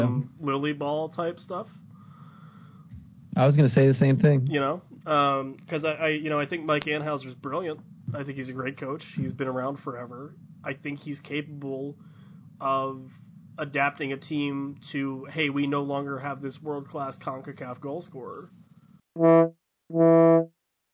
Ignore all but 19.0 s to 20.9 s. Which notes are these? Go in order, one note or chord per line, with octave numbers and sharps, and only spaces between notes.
E3
E3